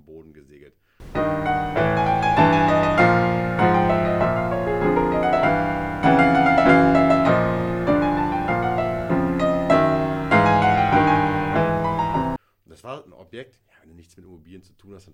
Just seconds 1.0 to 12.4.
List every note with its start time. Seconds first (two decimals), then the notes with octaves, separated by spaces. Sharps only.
1.15 G2 D#3 D#5
1.46 F#5
1.76 A2 E3
1.97 G#5
2.06 G5
2.22 G#5
2.37 G2 E3 A5
2.53 G#5
2.68 D#5
2.83 D#5
2.98 A#2 F3 F5
3.59 G#2 F3 F#5
3.74 G5
3.89 E5
4.05 D#5
4.20 A#2 F3 E5
4.36 F5
4.51 C#5
4.67 G#4
4.81 F2 D3 F3 G#4
4.96 A#4
5.12 D#5
5.23 F#5
5.33 E5
5.43 G2 E3 F5
6.03 F2 C#3 E3 F#5
6.19 F5
6.35 F#5
6.46 F5
6.58 E5
6.65 F#2 C#3 E3 F5
6.95 E5
7.10 E5
7.25 A#2 F3 D#5
7.87 G2 D3 F3 D5
8.02 G#5
8.17 A5
8.32 G5
8.48 A#2 F3 F5
8.63 F#5
8.78 E5
9.09 F2 C#3 F3
9.39 D#5
9.70 F#2 D#3 E5
10.31 G#2 E3 F5
10.46 G#5
10.62 F#5
10.77 G5
10.92 G2 D#3 G5
11.07 G#5
11.53 G#2 E3
11.84 B5
11.99 A#5
12.14 C3 E3 A#5